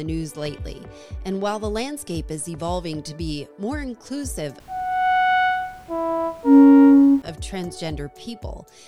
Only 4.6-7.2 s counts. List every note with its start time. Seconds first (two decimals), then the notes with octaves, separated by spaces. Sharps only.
4.71 F#5
5.90 E4
6.45 C#4 A#4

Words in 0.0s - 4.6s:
news lately, and while the landscape is evolving to be more inclusive